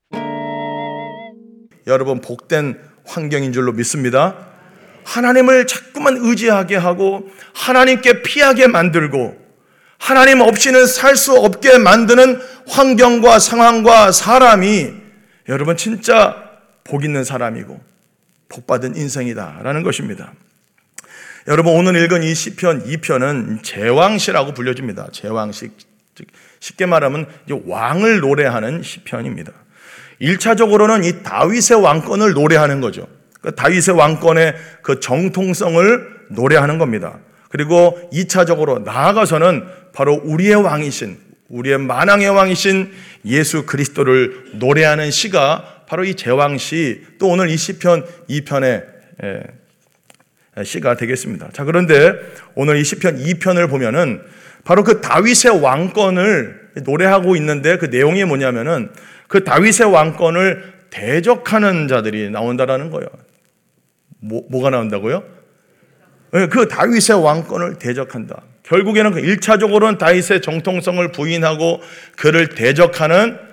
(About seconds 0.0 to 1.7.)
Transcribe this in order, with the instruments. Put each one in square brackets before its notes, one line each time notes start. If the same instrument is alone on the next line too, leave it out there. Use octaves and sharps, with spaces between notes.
[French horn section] D3 [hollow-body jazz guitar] G#3 A#3 A#4 [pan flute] E5 [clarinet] A#5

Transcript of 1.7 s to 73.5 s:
여러분 복된 환경인 줄로 믿습니다. 하나님을 자꾸만 의지하게 하고 하나님께 피하게 만들고 하나님 없이는 살수 없게 만드는 환경과 상황과 사람이 여러분 진짜 복 있는 사람이고 복 받은 인생이다라는 것입니다. 여러분 오늘 읽은 이 시편 2편은 제왕시라고 불려집니다. 제왕시 쉽게 말하면 왕을 노래하는 시편입니다. 1차적으로는 이 다윗의 왕권을 노래하는 거죠. 그 다윗의 왕권의 그 정통성을 노래하는 겁니다. 그리고 2차적으로 나아가서는 바로 우리의 왕이신 우리의 만왕의 왕이신 예수 그리스도를 노래하는 시가 바로 이 제왕시 또 오늘 이 시편 2편의 시가 되겠습니다. 자, 그런데 오늘 이 시편 2편을 보면은 바로 그 다윗의 왕권을 노래하고 있는데 그 내용이 뭐냐면은 그 다윗의 왕권을 대적하는 자들이 나온다라는 거예요. 뭐, 뭐가 나온다고요? 네, 그 다윗의 왕권을 대적한다. 결국에는 그 1차적으로는 다윗의 정통성을 부인하고 그를 대적하는